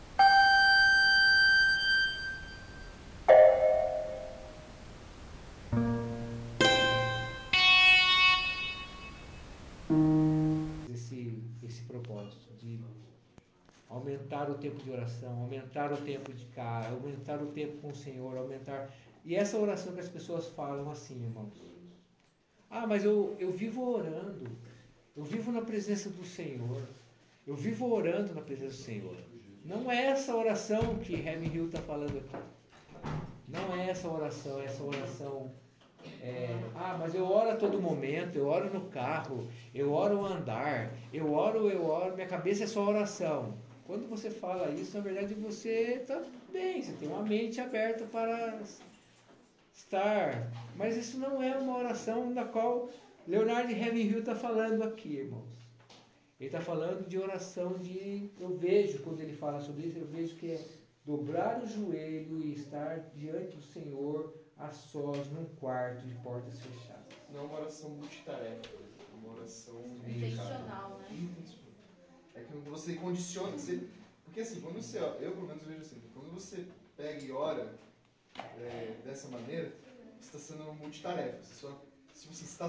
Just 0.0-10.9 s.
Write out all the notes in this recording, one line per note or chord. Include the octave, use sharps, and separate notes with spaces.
G5 G6
C5 D#5 E5 F#5 G5
A#2 A#3
C5 G5
F#4
D#3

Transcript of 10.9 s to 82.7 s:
esse, esse propósito de aumentar o tempo de oração, aumentar o tempo de cá, aumentar o tempo com o Senhor, aumentar. E essa oração que as pessoas falam assim, irmãos. Ah, mas eu, eu vivo orando, eu vivo na presença do Senhor, eu vivo orando na presença do Senhor. Não é essa oração que Remy Hill está falando aqui. Não é essa oração, é essa oração. É, ah, mas eu oro a todo momento, eu oro no carro, eu oro ao andar, eu oro, eu oro, minha cabeça é só oração. Quando você fala isso, na verdade você está bem, você tem uma mente aberta para estar. Mas isso não é uma oração da qual Leonardo Ravenhill está falando aqui, irmãos. Ele está falando de oração de. Eu vejo, quando ele fala sobre isso, eu vejo que é dobrar o joelho e estar diante do Senhor a sós num quarto de portas fechadas. Não é uma oração multitarefa, é uma oração Intencional, né? É que você condiciona. Você, porque assim, quando você. Eu pelo menos vejo assim, quando você pega e ora é, dessa maneira, você está sendo multitarefa. Você só, se você está